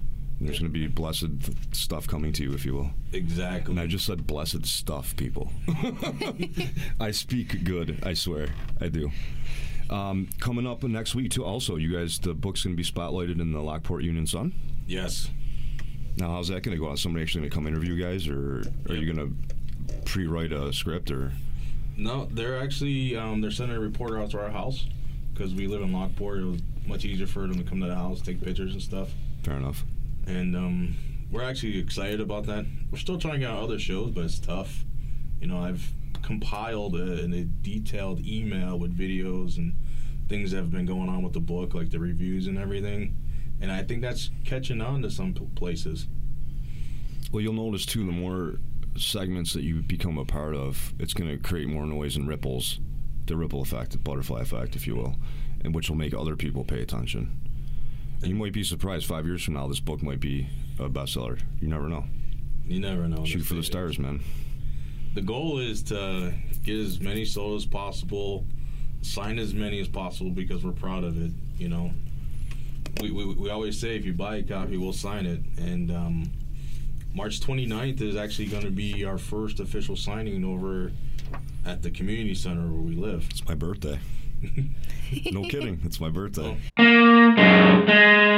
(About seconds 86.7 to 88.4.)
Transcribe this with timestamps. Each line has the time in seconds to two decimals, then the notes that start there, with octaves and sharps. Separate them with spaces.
86.79 A#3
87.37 F#2 G#3
87.88 G#3